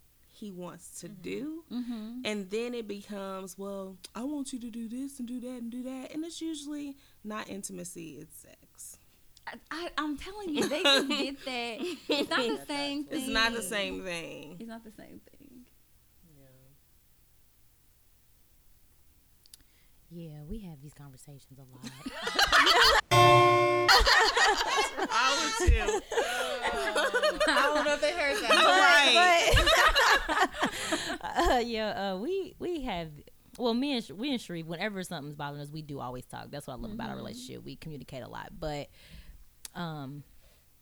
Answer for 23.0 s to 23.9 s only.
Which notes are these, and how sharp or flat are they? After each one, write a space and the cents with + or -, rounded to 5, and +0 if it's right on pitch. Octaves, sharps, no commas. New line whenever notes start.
D4 +10 F4 +30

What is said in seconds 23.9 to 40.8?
I would too. I don't know if they heard that. Right. uh, yeah, uh, we we have. Well, me and Sh- we and Sharif, whenever something's bothering us, we do always talk. That's what I love about our relationship. We communicate a lot, but um,